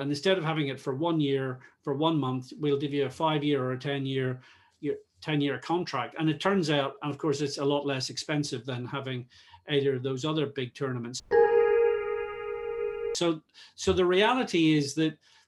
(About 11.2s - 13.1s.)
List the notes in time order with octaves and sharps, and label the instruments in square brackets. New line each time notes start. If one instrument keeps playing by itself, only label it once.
[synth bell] G#4 A#4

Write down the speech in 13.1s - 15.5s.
So, so the reality is that